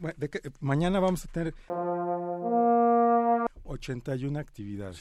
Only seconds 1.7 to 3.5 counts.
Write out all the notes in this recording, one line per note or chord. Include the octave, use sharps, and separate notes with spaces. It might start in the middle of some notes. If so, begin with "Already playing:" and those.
Already playing: F3
A#3